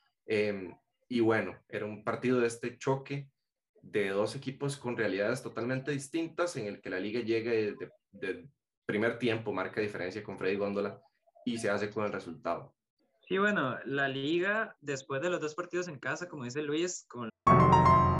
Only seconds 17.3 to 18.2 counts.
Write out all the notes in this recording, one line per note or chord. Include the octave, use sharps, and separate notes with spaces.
F1 F2 C3 D#3 F#3 C#6
C6
A#5
C6